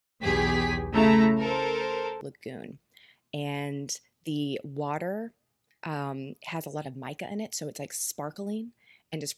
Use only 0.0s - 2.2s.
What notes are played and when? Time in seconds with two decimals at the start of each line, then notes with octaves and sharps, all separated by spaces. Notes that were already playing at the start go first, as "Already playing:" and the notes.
0.22 B1 E2 G4 G#4 B6
0.93 C#3 A3 E4 A4 A#5
1.39 A4 A#4 C5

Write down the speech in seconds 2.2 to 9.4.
lagoon, and the water um, has a lot of mica in it, so it's like sparkling and just